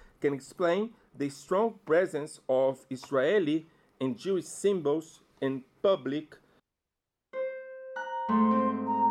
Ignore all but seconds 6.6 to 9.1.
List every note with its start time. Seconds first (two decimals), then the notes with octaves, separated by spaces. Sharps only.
7.33 C5
7.96 A#5 F#6
8.29 G#2 A3 C6
8.51 C4
8.86 A#5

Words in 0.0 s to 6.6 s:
can explain the strong presence of Israeli and Jewish symbols in public